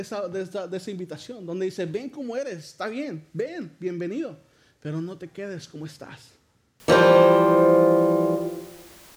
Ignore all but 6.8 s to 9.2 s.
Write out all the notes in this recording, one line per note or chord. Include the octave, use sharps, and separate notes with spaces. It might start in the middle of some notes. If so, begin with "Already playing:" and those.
E3 F3 G3 C5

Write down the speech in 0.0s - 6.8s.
esa, de de esa invitación donde dice, ven como eres, está bien, ven, bienvenido pero no te quedes como estás.